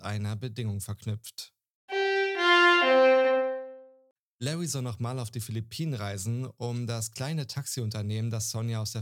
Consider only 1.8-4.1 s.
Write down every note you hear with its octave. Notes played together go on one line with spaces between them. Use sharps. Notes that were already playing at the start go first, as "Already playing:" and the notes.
G4
F4
C4